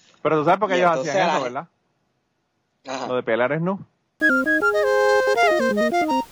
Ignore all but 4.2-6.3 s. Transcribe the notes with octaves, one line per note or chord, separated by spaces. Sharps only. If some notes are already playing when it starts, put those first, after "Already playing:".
D#4 G#6
C4 F6
D#4 G#6
G#4 F6
D#5
C5
G#4
A#4 F5
G#4
F4 D#5
A#3 C5
G#3
A#3 D#5
F4 F5
D#4
C4 A#5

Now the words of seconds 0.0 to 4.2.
Pero tú sabes por qué ellos hacían eso, ¿verdad? Ajá. Lo de pelear es nu.